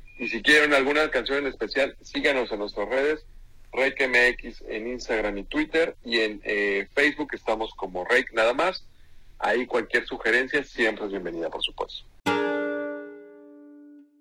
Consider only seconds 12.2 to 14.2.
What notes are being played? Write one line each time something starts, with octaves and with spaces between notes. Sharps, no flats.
D4 G#4 A#4